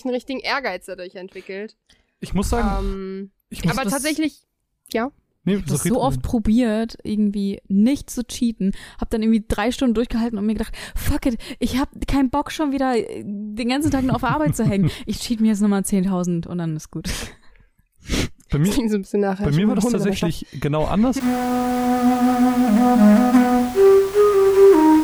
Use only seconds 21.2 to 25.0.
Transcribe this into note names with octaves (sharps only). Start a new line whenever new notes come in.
B3
G#3
B3
G#3
B3
C4
B3
G4
G#4
G4
G4
D#4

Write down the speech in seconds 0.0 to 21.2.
einen richtigen Ehrgeiz dadurch entwickelt. Ich muss sagen, ähm, ich muss aber tatsächlich, ja. Nee, ich so oft probiert, irgendwie nicht zu cheaten. Hab dann irgendwie drei Stunden durchgehalten und mir gedacht, fuck it, ich hab keinen Bock schon wieder den ganzen Tag nur auf Arbeit zu hängen. Ich cheat mir jetzt nochmal 10.000 und dann ist gut. Bei mir, so bei mir war das tatsächlich genau anders,